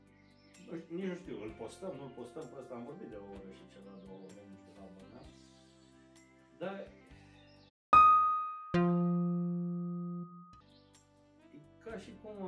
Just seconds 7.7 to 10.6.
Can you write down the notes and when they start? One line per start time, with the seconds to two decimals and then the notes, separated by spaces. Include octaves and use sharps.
7.93 D#6
8.74 F3